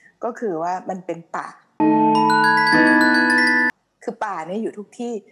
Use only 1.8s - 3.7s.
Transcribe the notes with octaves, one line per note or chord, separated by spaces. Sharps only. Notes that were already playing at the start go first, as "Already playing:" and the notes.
Already playing: D#3 A3 D#4 A5
B5
F#6
G#6
B6
G#6
E3 B3 D#4 A6
G#6
F#6
G#6
A6
B6
A6